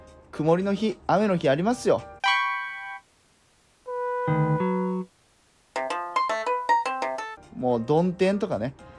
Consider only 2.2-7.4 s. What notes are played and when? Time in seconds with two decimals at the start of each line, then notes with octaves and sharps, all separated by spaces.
2.24 G5 B5 C#6
3.88 B4
4.28 D2 G2 D#3
4.60 F#3
5.76 C3
5.90 F3
6.16 C6
6.29 A3
6.46 B4
6.69 A#5
6.86 C4
7.02 C3
7.18 A4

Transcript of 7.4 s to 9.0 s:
もう、曇天とかね。